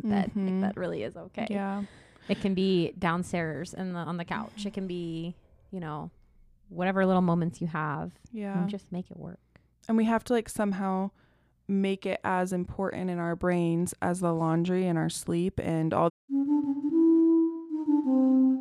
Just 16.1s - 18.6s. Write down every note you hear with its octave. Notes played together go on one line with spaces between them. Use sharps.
C#4
D4
C#4
D4
E4
D#4
D4
C4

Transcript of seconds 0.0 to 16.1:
bed. Mhm. Like, that really is okay. yeah. It can be downstairs and the, on the couch. It can be, you know, whatever little moments you have. Yeah. Just make it work. And we have to like somehow make it as important in our brains as the laundry and our sleep and all